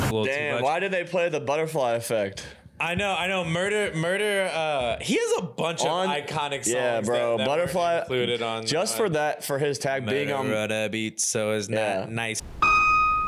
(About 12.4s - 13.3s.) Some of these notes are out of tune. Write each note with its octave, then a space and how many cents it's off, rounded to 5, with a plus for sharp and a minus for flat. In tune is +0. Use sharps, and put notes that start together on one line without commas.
D#6 +10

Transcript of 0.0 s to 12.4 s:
A little too Damn, why did they play the butterfly effect? I know, I know. Murder, murder. Uh, he has a bunch On- of iconic songs. Yeah, bro. that- that butterfly included on just uh, for that for his tag being on Murder beat, so it's yeah. not nice.